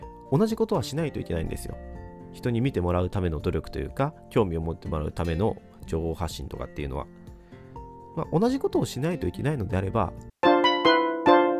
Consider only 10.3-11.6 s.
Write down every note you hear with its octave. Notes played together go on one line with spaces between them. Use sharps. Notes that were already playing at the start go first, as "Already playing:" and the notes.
D4 F4 C5 A5
B5
E4 B4 C6
D4 F4 C5 A5